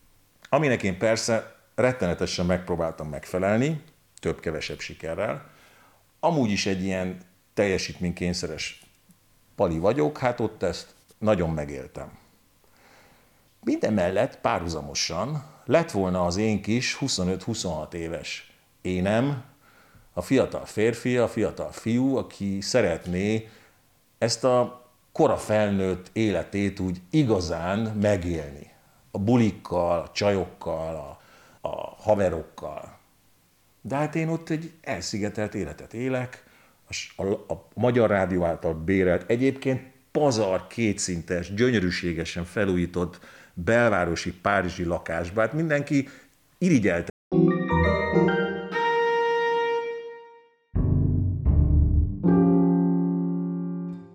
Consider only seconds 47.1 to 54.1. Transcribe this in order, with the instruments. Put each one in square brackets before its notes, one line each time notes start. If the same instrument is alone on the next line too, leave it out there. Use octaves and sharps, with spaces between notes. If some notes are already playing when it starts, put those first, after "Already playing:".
[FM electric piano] E3 F#3 C4 F#4
D6 A#6
E2 B4 A#5 D6 A#6
G3 A#4 D5 D#5 A#6 C7
E3 F#3 F4 G4 A#4
G5 F6 G6
[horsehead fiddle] A#4
[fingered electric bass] F#1 B2 D3
D#1 D2 G2
[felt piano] F3 C#4 G4